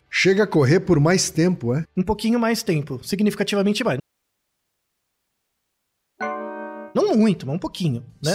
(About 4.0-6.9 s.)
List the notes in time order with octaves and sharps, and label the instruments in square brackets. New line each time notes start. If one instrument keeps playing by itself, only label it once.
[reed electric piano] A3 D5 [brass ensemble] D#4 F#4 [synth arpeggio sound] F#5 C6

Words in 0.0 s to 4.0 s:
Chega a correr por mais tempo, é? Um pouquinho mais tempo, significativamente mais.